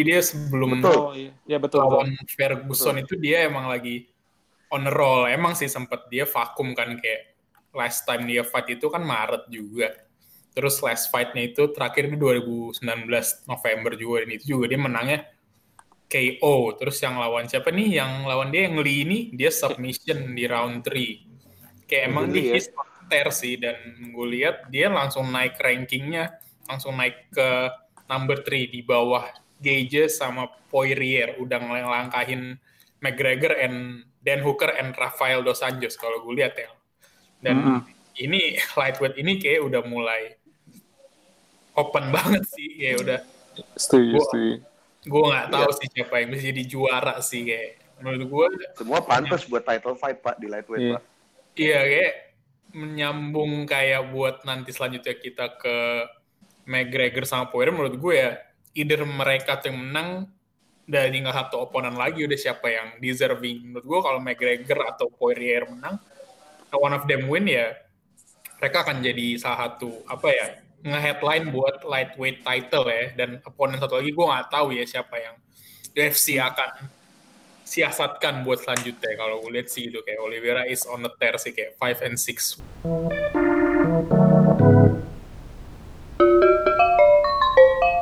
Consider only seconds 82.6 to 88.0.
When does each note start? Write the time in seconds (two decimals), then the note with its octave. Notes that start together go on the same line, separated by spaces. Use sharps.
82.85 E3
83.11 D5
83.34 D4 D#4 F4
83.84 E3
84.11 D#3 F#3 A3
84.59 G#2 C#3 E3 B3
86.20 F4
86.42 F#4
86.66 F#4
86.79 F5
86.99 D5
87.24 C#6
87.41 C6
87.57 C5
87.82 F5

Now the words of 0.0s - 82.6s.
dia sebelum Betul. Oh iya, ya betul. betul. lawan Ferguson itu dia emang lagi on a roll. Emang sih sempet dia vakum kan kayak last time dia fight itu kan Maret juga. Terus last fight-nya itu terakhir di 2019 November juga dan itu juga dia menangnya KO. Terus yang lawan siapa nih? Yang lawan dia yang Lee ini dia submission di round 3. Kayak emang Lee dia ya? his tear sih dan gue lihat dia langsung naik rankingnya, langsung naik ke number 3 di bawah Gage sama Poirier udah ngelangkahin McGregor and Dan Hooker and Rafael Dos Anjos kalau gue lihat ya. Dan Mm-mm. ini lightweight ini kayak udah mulai open banget sih, ya udah Setuju, Gua- setuju. gue nggak tahu Iya. sih siapa yang bisa jadi juara sih kayak menurut gue Semua pantas buat title fight Pak di lightweight Iya. Pak. iya kayak menyambung kayak buat nanti selanjutnya kita ke McGregor sama Poirier menurut gue ya either mereka tuh yang menang dan tinggal satu oponan lagi udah siapa yang deserving. Menurut gue kalau McGregor atau Poirier menang one of them win ya mereka akan jadi salah satu apa ya nge-headline buat lightweight title ya. Dan oponen satu lagi gue nggak tahu ya siapa yang UFC akan siasatkan buat selanjutnya kalau gue lihat sih itu kayak Oliveira is on the tear sih kayak 5 and 6